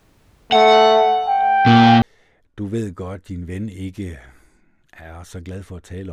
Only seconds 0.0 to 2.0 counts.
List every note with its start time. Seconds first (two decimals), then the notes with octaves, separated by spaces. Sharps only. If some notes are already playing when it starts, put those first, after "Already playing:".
0.52 A3 F#5
1.28 G5
1.66 A#2 A#3